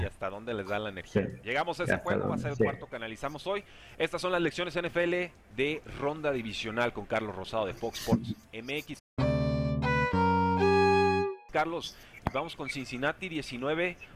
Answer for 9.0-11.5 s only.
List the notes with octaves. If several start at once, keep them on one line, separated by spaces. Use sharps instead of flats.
D2 C3 D5
B4
F#2 A#4
G4 G#5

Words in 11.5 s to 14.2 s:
Carlos, vamos con Cincinnati 19,